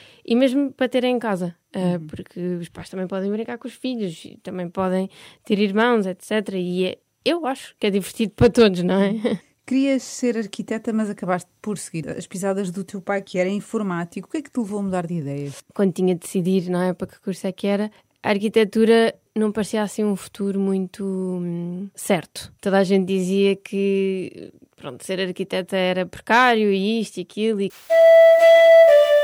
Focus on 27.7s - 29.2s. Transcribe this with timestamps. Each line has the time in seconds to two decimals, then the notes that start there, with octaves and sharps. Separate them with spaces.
27.90 E5
28.39 E5
28.87 D5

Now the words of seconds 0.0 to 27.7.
e mesmo para ter em casa, uh, porque os pais também podem brincar com os filhos, também podem ter irmãos, etc. E é, eu acho que é divertido para todos, não é? Querias ser arquiteta, mas acabaste por seguir as pisadas do teu pai, que era informático. O que é que te levou a mudar de ideias? Quando tinha de decidir, não é, para que curso é que era, a arquitetura não parecia assim um futuro muito hum, certo. Toda a gente dizia que pronto, ser arquiteta era precário e isto e aquilo e